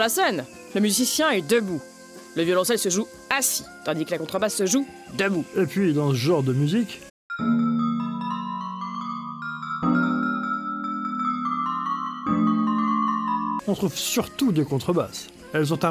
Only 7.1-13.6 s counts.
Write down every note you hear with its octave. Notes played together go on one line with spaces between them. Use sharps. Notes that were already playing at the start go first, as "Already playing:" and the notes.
F6
D#3 F#3 A#3 E6
E6
D#6
B5
B5
C6
C#6
D6
D6
D#6
F6
E6
F3 G#3 B3 D4 D#6
F6
E6
F6
E6
E6
E6
E6
D#6
D6
C6
C#6
C#6
F3 A3 D4 D#6
C#6
C6
D6
C#6
C#6
C6
B5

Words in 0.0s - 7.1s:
la scène, le musicien est debout. Le violoncelle se joue assis, tandis que la contrebasse se joue debout. Et puis, dans ce genre de musique,